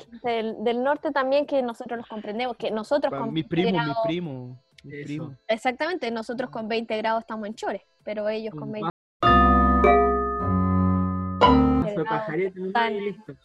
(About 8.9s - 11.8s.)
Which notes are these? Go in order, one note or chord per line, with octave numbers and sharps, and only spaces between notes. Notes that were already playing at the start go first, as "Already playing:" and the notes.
C2 B3 F4 D#6 A6
G#4 F5
F#2
D2 C4 A#4 B5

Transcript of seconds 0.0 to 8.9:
gente del, del norte también, que nosotros los comprendemos, que nosotros con mi 20 primo, mi grados- primo. Mi Eso. primo. Exactamente, nosotros con 20 grados estamos en chores, pero ellos con un 20